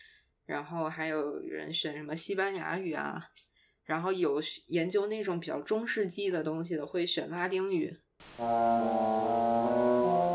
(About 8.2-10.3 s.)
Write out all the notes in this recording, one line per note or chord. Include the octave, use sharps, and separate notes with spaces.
A#2
A2
A#2
B2
F3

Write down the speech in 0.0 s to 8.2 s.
然后还有人选什么西班牙语啊，然后有研究那种比较中世纪的东西的会选拉丁语，